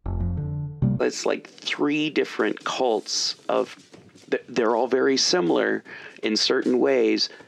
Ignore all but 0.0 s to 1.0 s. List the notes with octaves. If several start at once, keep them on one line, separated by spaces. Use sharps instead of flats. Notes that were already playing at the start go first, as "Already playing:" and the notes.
F1
F2
D3
C3 G3 A#3